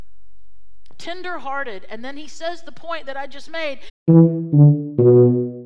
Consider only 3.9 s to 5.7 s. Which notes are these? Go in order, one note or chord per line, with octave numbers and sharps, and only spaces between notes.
E3
D3
B2